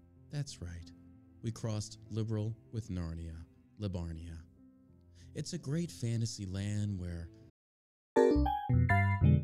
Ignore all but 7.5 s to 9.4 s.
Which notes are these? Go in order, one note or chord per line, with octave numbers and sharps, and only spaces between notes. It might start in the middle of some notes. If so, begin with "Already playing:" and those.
C4 F#4 G#4 A#4 D5 A5
C2 D4
G5 G#5
F2 B2
G2 F5 B5 A6 C7
F2 B2 D3 G#3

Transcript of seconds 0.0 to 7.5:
that's right. We crossed liberal with Narnia, Libarnia. It's a great fantasy land where